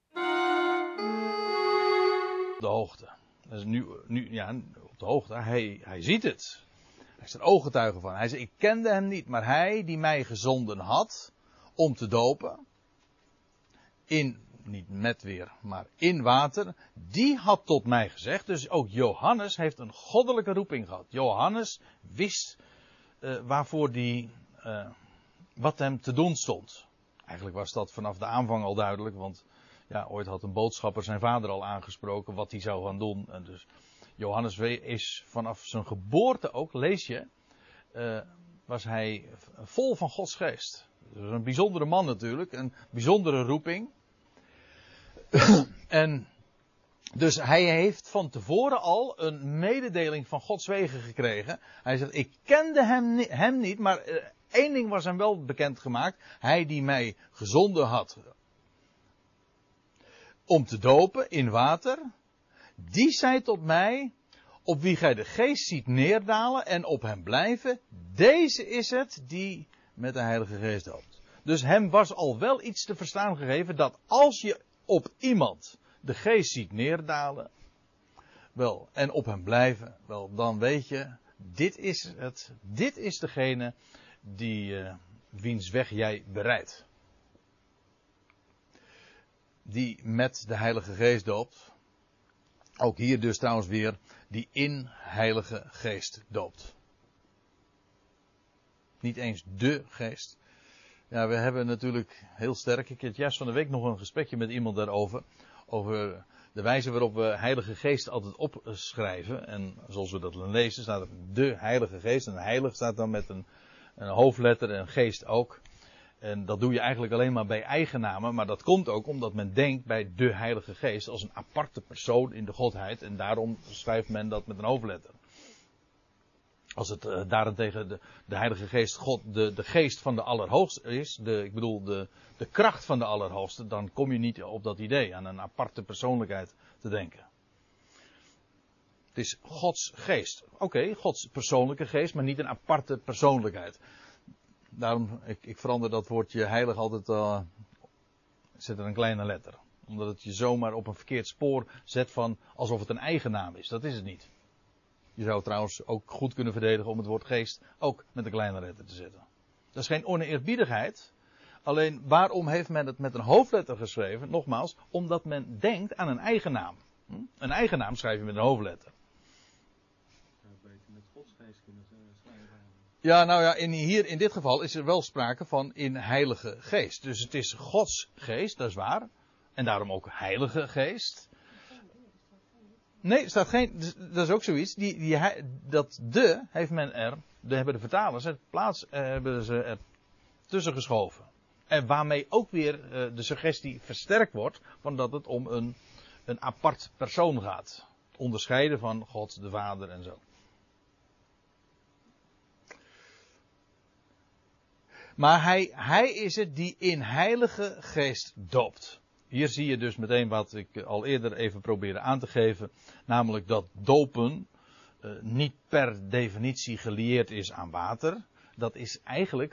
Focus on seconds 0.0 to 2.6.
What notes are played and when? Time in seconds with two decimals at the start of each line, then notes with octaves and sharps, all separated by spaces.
0.16 D#4 F4 F#5
0.98 A3 G#4
1.49 F#4